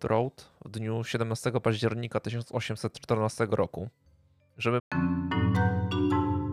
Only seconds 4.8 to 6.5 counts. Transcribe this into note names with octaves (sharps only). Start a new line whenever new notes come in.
F2 D3 F3 C4 C#4 E6
F#2 A2 D3 F#3 C4 D#4
G#2 B4 F#5 A#5 F#6 G6
D4 F#4 B5
F2 G#2 C3 A5 E6